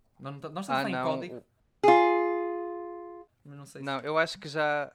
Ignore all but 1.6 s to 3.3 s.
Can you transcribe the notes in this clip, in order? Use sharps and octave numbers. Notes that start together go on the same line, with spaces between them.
F4 G#4